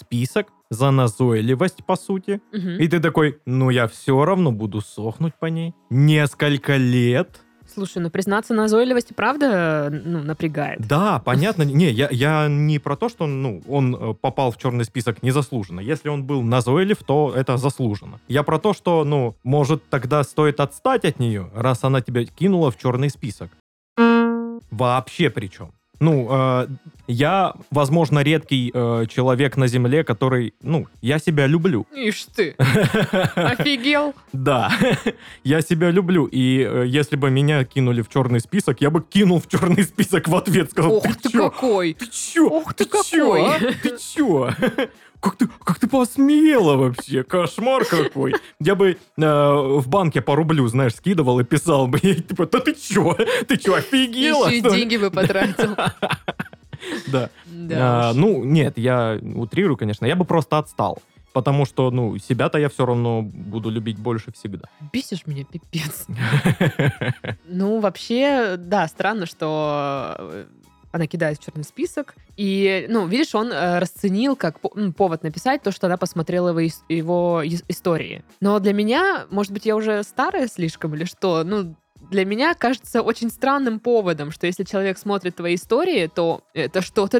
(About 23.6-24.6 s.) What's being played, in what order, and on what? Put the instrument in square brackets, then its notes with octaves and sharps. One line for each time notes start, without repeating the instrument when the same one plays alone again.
[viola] A#3